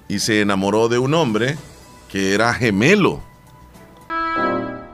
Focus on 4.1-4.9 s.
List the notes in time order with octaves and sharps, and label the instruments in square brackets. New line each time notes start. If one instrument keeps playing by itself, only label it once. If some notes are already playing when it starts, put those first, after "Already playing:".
Already playing: [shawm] E4
[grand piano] A#2 G3 C4 D#4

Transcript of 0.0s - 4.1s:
Y se enamoró de un hombre que era gemelo.